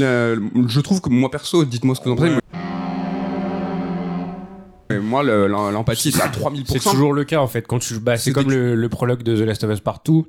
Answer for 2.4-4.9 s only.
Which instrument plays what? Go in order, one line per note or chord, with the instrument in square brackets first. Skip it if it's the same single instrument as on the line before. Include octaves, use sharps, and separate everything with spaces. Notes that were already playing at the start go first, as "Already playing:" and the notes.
[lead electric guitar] F2 [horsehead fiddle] F#3 G3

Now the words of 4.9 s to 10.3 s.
mais moi le- l'em- l'empathie c'est à 3000%. C'est toujours le cas en fait. Quand tu, bah, c'est comme des- le, le prologue de The Last of Us Partout.